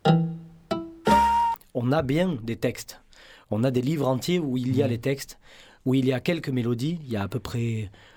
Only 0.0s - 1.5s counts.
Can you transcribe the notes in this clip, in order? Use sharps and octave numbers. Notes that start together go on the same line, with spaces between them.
D#3 E3
E4
C#2 D5 A#5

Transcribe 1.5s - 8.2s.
on a bien des textes on a des livres entiers où il y a mmh. les textes, où il y a quelques mélodies. Il y a à peu près